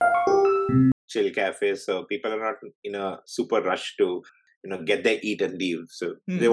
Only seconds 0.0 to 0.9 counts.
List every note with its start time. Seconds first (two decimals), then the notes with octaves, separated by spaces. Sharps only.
0.01 F5
0.14 C#6
0.27 G4
0.45 E6
0.69 C3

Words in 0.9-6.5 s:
chill cafe so people are not in a super rush to you know get their eat and leave so they Hmm.